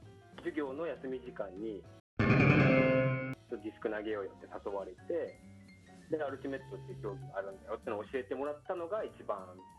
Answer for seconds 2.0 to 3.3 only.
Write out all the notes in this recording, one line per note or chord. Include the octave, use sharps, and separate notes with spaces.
G2
B2
C#3
D3
C3